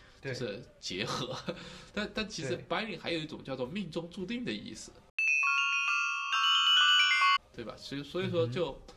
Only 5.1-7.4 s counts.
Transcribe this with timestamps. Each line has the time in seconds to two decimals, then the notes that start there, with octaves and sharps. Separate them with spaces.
5.19 E7
5.28 D#7
5.43 C#6 D#7
5.47 F6
5.58 F7
5.73 D#7
5.88 D6 F6 E7
6.32 C#6 E6 G6 F7
6.44 F#7
6.55 G7
6.67 F#7
6.77 F#6 G7
6.81 D6
6.88 F#7
7.00 D7
7.11 C7
7.21 C#6